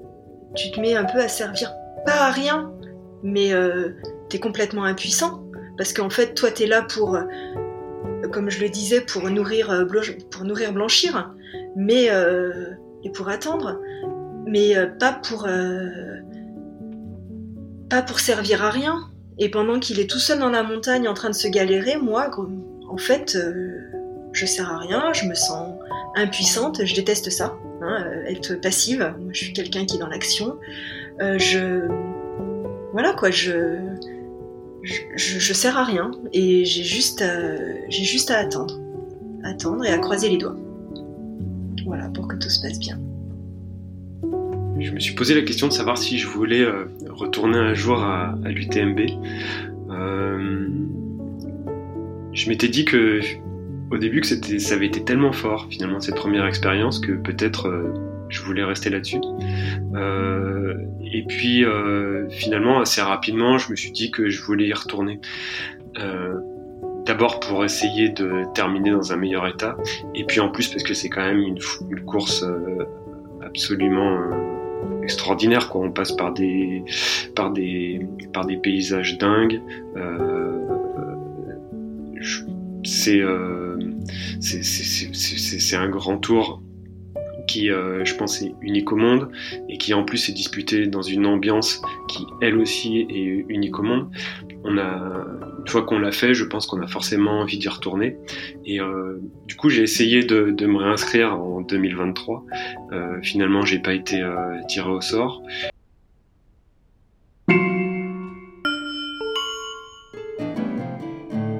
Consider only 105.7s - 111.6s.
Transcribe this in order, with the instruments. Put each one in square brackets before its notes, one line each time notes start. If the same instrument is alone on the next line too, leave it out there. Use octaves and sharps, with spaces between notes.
[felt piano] F#3 F4 C7 C#7 E7
[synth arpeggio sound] D4 [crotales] F6
[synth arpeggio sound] A4
[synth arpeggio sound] C6 C#6 [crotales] F#7
[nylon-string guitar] G#4 A4
E2 B2 E3 D4 D#5
E3 G3 A3 B3 C#4 E4
C3 F3 C5
D3 E4
A2 D3 A3 D#4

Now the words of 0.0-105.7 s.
tu te mets un peu à servir, pas à rien, mais euh, tu es complètement impuissant. Parce qu'en fait, toi, tu es là pour, euh, comme je le disais, pour nourrir, pour nourrir blanchir, mais, et pour attendre, mais pas, pour, pas pour servir à rien. Et pendant qu'il est tout seul dans la montagne en train de se galérer, moi, en fait, je sers à rien, je me sens impuissante, je déteste ça, hein, euh, être passive. Je suis quelqu'un qui est dans l'action. Euh, je, voilà quoi, je, je, sers à rien et j'ai juste, j'ai juste à attendre, attendre et à croiser les doigts. Voilà pour que tout se passe bien. Je me suis posé la question de savoir si je voulais euh, retourner un jour à, l'UTMB. je m'étais dit que au début que ça avait été tellement fort finalement cette première expérience que peut-être euh, je voulais rester là-dessus. Euh, et puis euh, finalement assez rapidement, je me suis dit que je voulais y retourner. Euh, D'abord pour essayer de terminer dans un meilleur état, et puis en plus parce que c'est quand même une, course euh, absolument extraordinaire. Quoi. On passe par des, par des, par des paysages dingues. C'est c'est un grand tour qui, euh, je pense, est unique au monde et qui en plus est disputé dans une ambiance qui, elle aussi, est unique au monde. On a, une fois qu'on l'a fait, je pense qu'on a forcément envie d'y retourner. Et euh, du coup, j'ai essayé de, de, me réinscrire en 2023. Euh, finalement, j'ai pas été euh, tiré au sort,